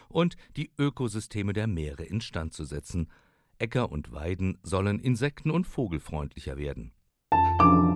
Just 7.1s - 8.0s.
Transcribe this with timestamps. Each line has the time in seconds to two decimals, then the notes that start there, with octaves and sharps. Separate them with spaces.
7.32 F2 A5
7.59 F3 D4 D6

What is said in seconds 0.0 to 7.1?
und die Ökosysteme der Meere instand zu setzen. Äcker und Weiden sollen insekten- und vogelfreundlicher werden.